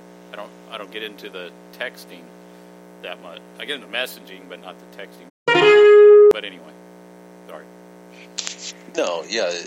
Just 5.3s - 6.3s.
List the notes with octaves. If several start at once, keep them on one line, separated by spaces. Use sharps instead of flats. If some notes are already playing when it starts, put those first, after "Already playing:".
A#4
F4
G#4